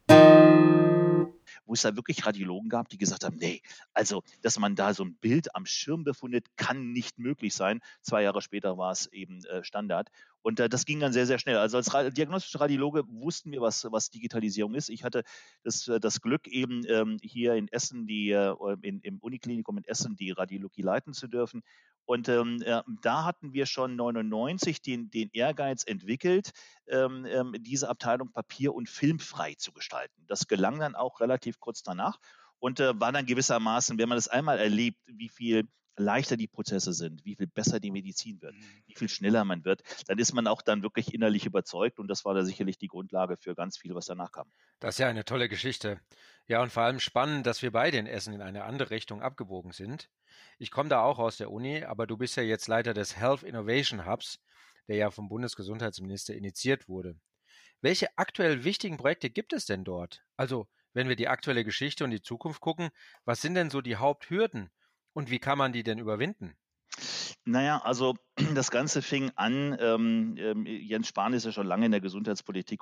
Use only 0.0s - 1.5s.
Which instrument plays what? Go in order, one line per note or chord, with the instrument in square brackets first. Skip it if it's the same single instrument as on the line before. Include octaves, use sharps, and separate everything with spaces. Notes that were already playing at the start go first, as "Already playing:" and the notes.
[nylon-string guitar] D#3 F3 D#4